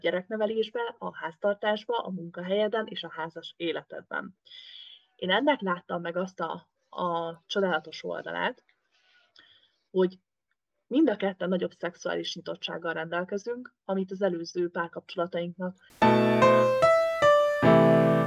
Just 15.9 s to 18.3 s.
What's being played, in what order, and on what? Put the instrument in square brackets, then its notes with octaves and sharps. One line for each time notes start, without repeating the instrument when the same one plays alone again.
[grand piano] B2 A3 E4 A5
C5
E5
D5
C3 E3 A3 E4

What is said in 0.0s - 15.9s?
gyereknevelésbe, a háztartásba, a munkahelyeden és a házas életedben. Én ennek láttam meg azt a, a csodálatos oldalát, hogy Mind a ketten nagyobb szexuális nyitottsággal rendelkezünk, amit az előző párkapcsolatainknak